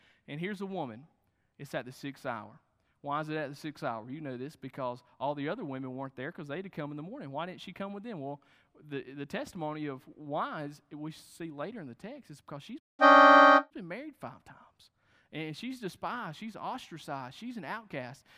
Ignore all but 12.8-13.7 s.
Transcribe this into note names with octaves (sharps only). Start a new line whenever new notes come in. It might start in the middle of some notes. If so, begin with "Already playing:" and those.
C#4 D4 D#5 G5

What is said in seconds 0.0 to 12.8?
and here's a woman. It's at the sixth hour. Why is it at the sixth hour? You know this because all the other women weren't there because they'd come in the morning. Why didn't she come with them? Well, the, the testimony of why is, we see later in the text is because she's